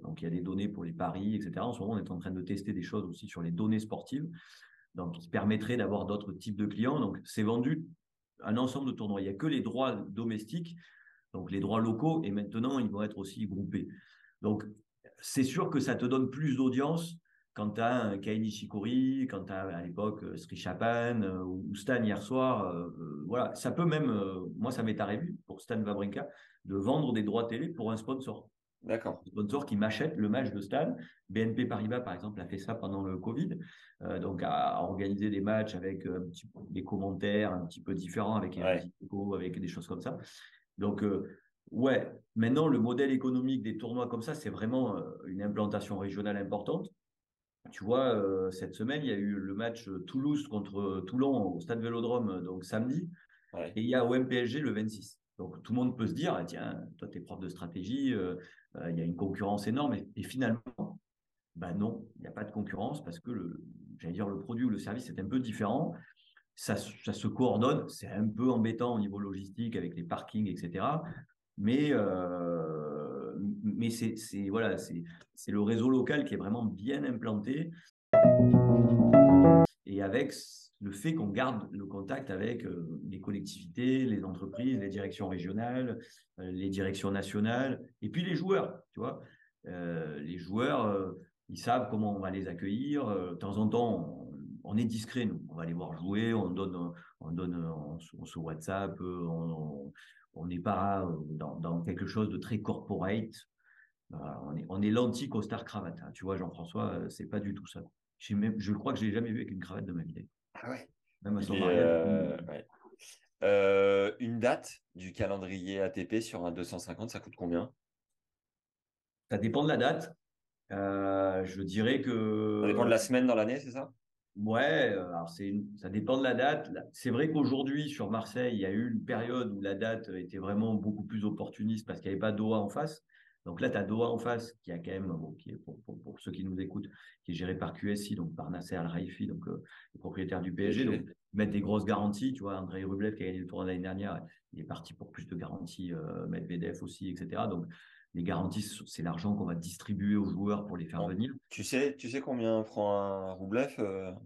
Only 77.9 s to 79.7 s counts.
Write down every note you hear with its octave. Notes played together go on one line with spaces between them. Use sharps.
E5
B2 D#5
B1
B2
A#2
A#2
A#1
C#3 E5
F#2
E3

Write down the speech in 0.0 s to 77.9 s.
Donc il y a des données pour les paris, etc. En ce moment, on est en train de tester des choses aussi sur les données sportives, donc qui permettraient d'avoir d'autres types de clients. Donc c'est vendu un ensemble de tournois. Il n'y a que les droits domestiques, donc les droits locaux, et maintenant, ils vont être aussi groupés. Donc, c'est sûr que ça te donne plus d'audience quand tu as un Kaini Shikori, quand tu as à l'époque euh, Sri Chapan euh, ou Stan hier soir. Euh, voilà, ça peut même, moi, ça m'est arrivé pour Stan Wawrinka de vendre des droits télé pour un sponsor. D'accord. Sponsor qui m'achète le match de Stan. BNP Paribas, par exemple, a fait ça pendant le Covid. Euh, donc, a, organisé des matchs avec des commentaires un petit peu différents, avec avec des choses comme ça. Donc, ouais, maintenant, le modèle économique des tournois comme ça, c'est vraiment une implantation régionale importante. Tu vois, cette semaine, il y a eu le match Toulouse contre Toulon au Stade Vélodrome, donc samedi. Et il y a OMPSG le 26. Donc tout le monde peut se dire, ah, tiens, toi tu es prof de stratégie, euh, euh, il y a une concurrence énorme. Et, finalement, bah non, il n'y a pas de concurrence parce que le, j'allais dire le produit ou le service est un peu différent. Ça, ça se coordonne, c'est un peu embêtant au niveau logistique avec les parkings, etc. Mais euh, mais c'est voilà, c'est le réseau local qui est vraiment bien implanté